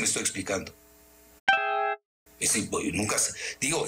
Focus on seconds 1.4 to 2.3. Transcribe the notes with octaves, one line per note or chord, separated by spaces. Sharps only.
G#4 E5 G5